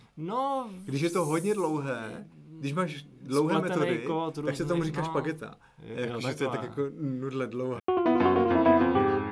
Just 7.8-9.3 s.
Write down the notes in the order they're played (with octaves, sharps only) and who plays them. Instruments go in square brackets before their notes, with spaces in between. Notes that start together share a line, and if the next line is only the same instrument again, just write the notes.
[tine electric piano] F#4
F4
[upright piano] B3 [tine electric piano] E4
[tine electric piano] F4
[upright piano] F#2
[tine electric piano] F#4
[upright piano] A#3 [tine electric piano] F#4
[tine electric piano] F4
[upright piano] F2 [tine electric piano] E4
[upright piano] B3 [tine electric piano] E4
[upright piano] F2 [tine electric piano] F4
[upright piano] G#2 [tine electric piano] G4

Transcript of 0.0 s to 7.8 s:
No... Když je to hodně dlouhé, když máš dlouhé metody, kód, tak se tomu říká no. špageta. Jako, že to je tak jako nudle dlouhá.